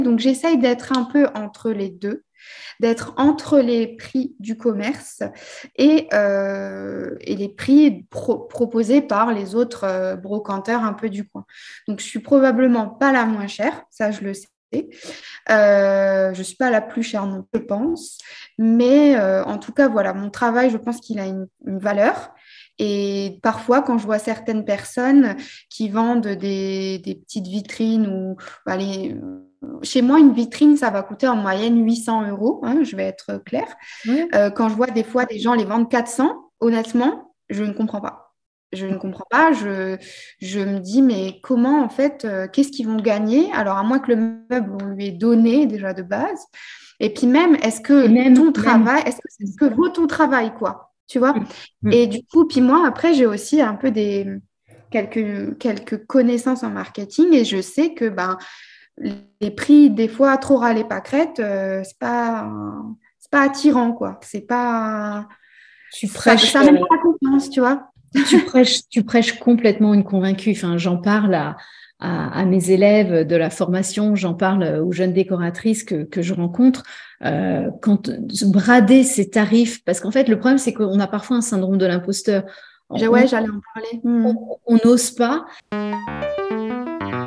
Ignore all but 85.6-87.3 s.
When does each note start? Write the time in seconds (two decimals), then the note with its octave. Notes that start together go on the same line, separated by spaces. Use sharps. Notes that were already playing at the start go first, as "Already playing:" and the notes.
85.72 G#3
85.93 A#5
86.07 D2
86.22 D5
86.38 G4
86.51 A3
86.70 B3
86.86 E4
87.00 G2
87.12 B2